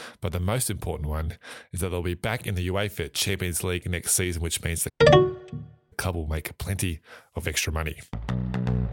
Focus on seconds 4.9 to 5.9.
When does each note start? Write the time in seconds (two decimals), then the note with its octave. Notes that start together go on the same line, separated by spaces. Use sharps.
5.01 A#4
5.07 D5
5.13 F#4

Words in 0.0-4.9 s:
But the most important one is that they'll be back in the UEFA Champions League next season, which means the